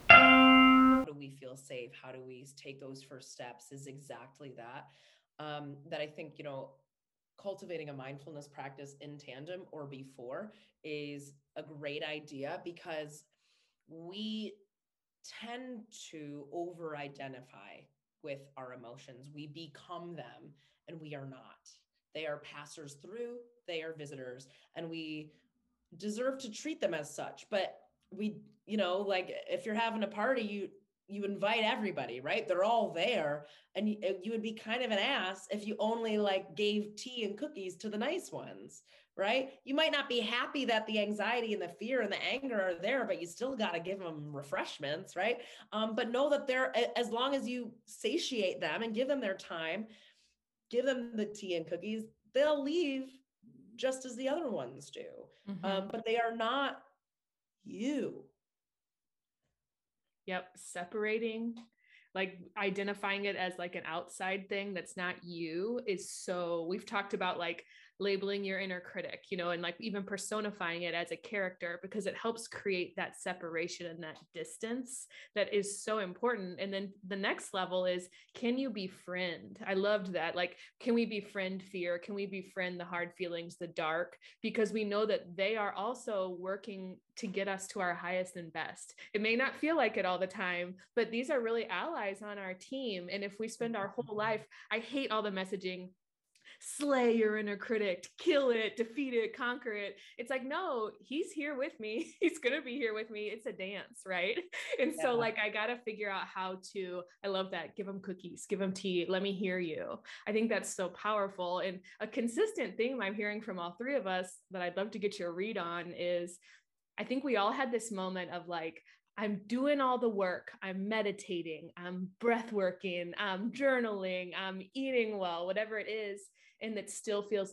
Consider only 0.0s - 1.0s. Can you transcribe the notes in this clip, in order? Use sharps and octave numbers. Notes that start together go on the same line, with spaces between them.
C4 F5